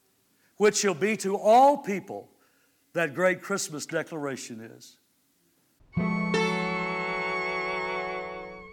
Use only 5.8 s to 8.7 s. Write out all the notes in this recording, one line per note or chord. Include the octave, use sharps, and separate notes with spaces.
B2 F3 G#3 A3 C#6
E3 F#3 A4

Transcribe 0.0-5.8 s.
which shall be to all people that great Christmas declaration is.